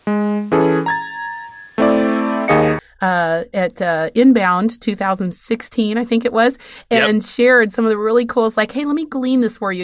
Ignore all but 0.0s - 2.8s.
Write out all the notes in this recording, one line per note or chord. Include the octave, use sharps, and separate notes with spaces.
G#3
E3 C#4 G#4 A4
A#5 G#6 A6
A3 C4 E4 D5
D#2 D#3 G#4 D#5 F5 C#7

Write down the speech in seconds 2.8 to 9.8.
uh, at uh, Inbound 2016, I think it was, and yep. shared some of the really cool. It's like, hey, let me glean this for you.